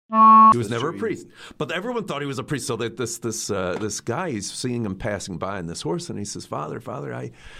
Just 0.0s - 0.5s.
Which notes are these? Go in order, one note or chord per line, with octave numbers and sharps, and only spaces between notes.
A3